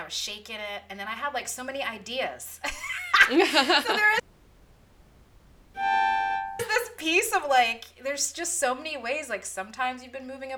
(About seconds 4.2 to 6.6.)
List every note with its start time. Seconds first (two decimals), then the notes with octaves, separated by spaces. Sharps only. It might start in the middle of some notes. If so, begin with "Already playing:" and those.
5.77 G5 A5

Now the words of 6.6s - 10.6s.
is this piece of like, there's just so many ways. Like sometimes you've been moving a